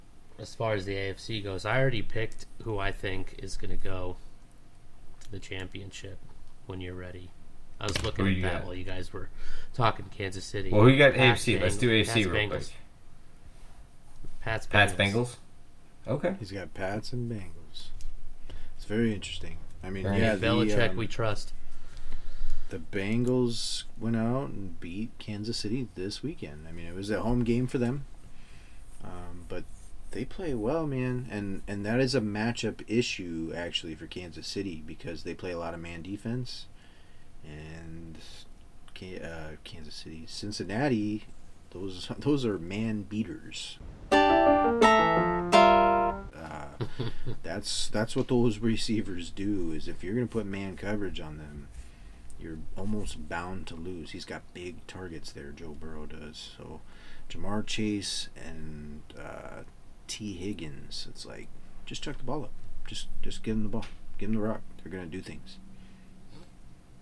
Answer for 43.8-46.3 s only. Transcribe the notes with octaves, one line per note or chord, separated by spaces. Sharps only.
D4 G4 D5 A5
E4
D4
A#3
A3 A4 E5 A#5
E3
F3
G3 F4 A#4 E5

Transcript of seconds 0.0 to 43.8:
as far as the AFC goes, I already picked who I think is going to go to the championship. When you're ready, I was looking Who at that got? while you guys were talking Kansas City. Well, who you got Pats, AFC? Let's do Beng- AFC Pats, real Bengals. quick. Pats, Pats, Bengals. Bengals. Okay. He's got Pats and Bengals. It's very interesting. I mean, Right. yeah, the, Belichick, um, we trust. the Bengals went out and beat Kansas City this weekend. I mean, it was a home game for them. Um, but they play well, man, and and that is a matchup issue actually for Kansas City because they play a lot of man defense, and uh, Kansas City, Cincinnati, those those are man beaters.